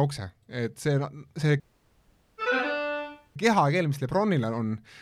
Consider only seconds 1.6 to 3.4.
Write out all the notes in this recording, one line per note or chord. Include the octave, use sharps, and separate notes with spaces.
A4
B4
C4
B3
D4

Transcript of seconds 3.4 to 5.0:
kehakeel, mis Lebronil on,